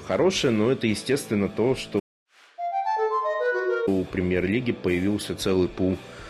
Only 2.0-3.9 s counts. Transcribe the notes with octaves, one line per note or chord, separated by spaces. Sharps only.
F5
G5
A5
A4
C6
D#5
B4
F#4
A#4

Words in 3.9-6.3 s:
у премьер-лиги появился целый пул